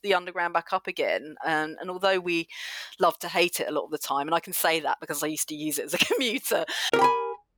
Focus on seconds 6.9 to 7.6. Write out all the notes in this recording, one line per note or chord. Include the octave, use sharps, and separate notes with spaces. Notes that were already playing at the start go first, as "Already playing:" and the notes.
G4 A#4 G5 G#5 B5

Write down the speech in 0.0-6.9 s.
the underground back up again. And, and although we love to hate it a lot of the time, and I can say that because I used to use it as a commuter,